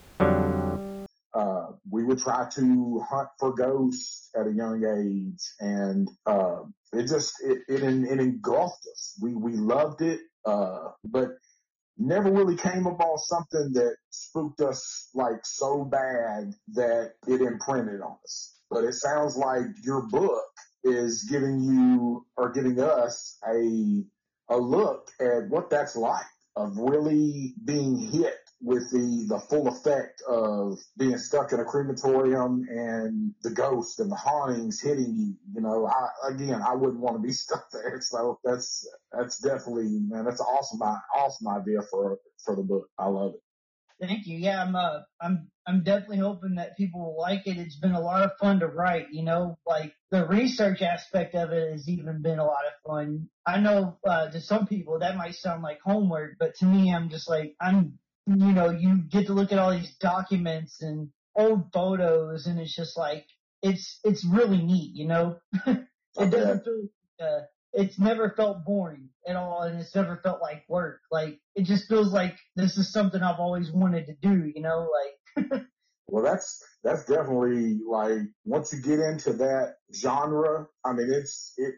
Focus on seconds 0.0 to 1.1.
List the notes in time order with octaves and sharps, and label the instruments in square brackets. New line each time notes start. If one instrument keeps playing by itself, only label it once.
[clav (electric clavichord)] F2 D3 F#3 G3